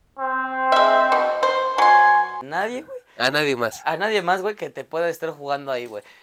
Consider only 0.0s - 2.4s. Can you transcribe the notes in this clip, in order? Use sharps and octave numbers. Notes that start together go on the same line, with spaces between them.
C4
G#3 E5
B2
C5
F#3 G#5 C6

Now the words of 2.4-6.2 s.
nadie, güey, A nadie más. a nadie más, güey, que te pueda estar jugando ahí, güey.